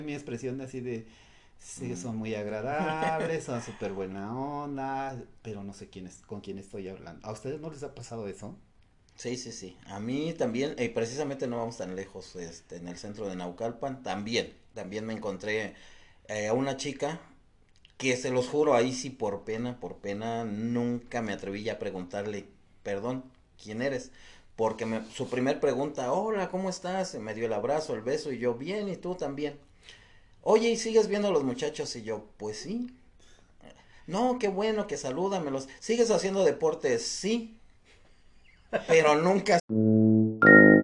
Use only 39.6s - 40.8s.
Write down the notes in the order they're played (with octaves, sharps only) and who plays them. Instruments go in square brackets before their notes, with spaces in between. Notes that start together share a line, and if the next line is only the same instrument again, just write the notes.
[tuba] A2
[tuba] G#1 [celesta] F6 A#6